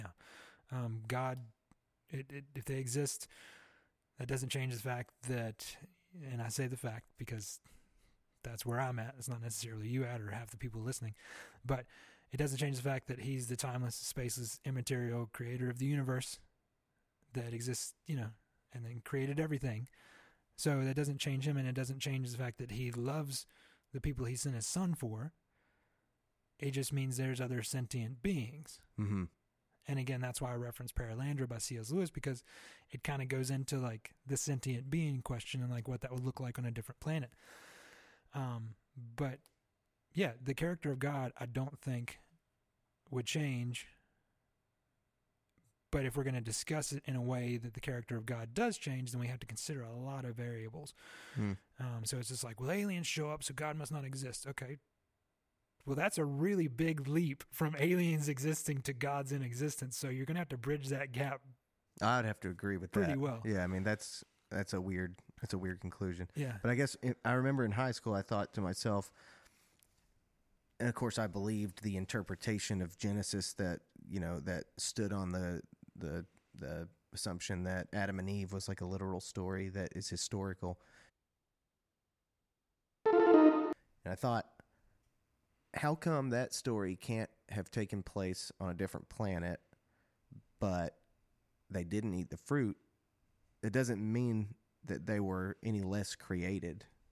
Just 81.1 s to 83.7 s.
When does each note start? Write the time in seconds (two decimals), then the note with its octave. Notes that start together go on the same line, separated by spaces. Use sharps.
83.06 A4
83.13 F4
83.20 A4
83.27 F4
83.34 D#4